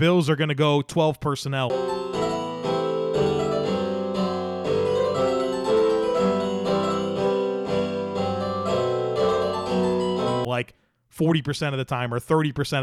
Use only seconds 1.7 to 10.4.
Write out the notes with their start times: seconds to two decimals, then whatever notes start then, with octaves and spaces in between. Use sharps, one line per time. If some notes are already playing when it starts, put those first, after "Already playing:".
Already playing: C3 F#3 C4
1.88 A5
2.13 A2 E3 B3 F#5
2.22 E5
2.29 F#5
2.63 C3 E3 A3 C4
3.14 E2 D3 G3 F#5
3.26 F#5
3.39 E5
3.51 D5
3.64 G2 F#3 C4
4.14 F#2 F#3 C4 D5
4.65 G2 D3 F#3 B3
4.85 B4
4.95 C5
5.04 D5
5.15 C3 F#3 C4 E5
5.27 E5
5.40 F#5
5.53 A5
5.64 A2 E3 A3 C4 A5
5.77 A5
5.90 G5
6.03 B4
6.15 G2 F#3 B3 E5
6.40 F#5
6.65 G2 E3 G3 C4 D5
6.83 E5
6.90 F#5
7.16 C3 G3 B3
7.65 G2 E3 G3 B3
8.16 G2 F#3 C4
8.41 D5
8.66 B2 F#3 A3 C4 E5
9.16 F#2 F#3 A3 C4 D5
9.29 C5
9.42 D5
9.53 A5
9.66 F#2 F#3 B3 G5
9.83 A5
10.00 B5
10.16 B2 A3 C4
10.26 B5